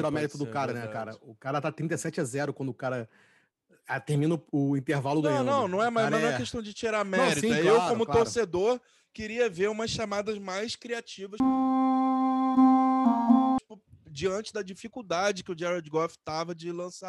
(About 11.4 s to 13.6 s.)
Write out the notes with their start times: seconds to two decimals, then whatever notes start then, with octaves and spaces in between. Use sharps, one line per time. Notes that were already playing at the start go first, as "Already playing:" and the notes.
Already playing: C4
12.57 C4
13.05 A#3
13.29 C4